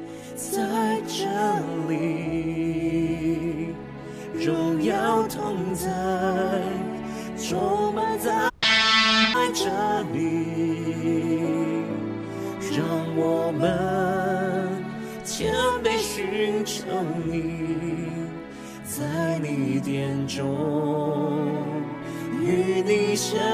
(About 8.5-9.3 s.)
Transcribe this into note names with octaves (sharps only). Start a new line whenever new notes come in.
A3